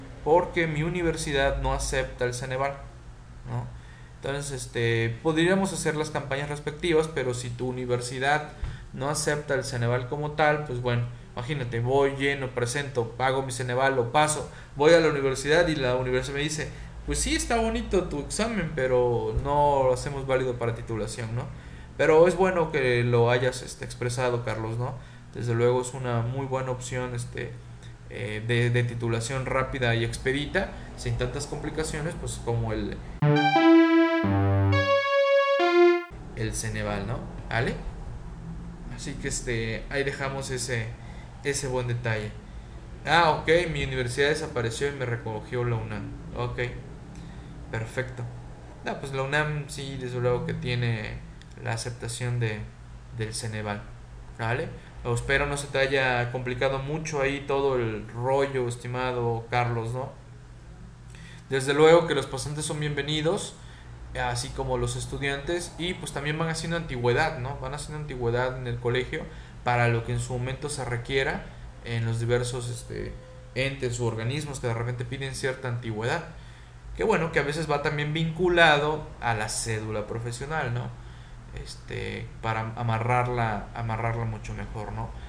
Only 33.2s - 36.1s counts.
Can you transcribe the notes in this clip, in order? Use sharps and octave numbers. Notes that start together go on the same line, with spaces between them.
D3
G5
E4
G2
C#5
F4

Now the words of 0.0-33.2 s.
porque mi universidad no acepta el Ceneval. Entonces, este, podríamos hacer las campañas respectivas, pero si tu universidad no acepta el Ceneval como tal, pues bueno, imagínate, voy lleno, presento, pago mi Ceneval, lo paso, voy a la universidad y la universidad me dice, pues sí está bonito tu examen, pero no lo hacemos válido para titulación, ¿no? Pero es bueno que lo hayas este, expresado, Carlos, ¿no? Desde luego es una muy buena opción este, eh, de, titulación rápida y expedita, sin tantas complicaciones, pues como el,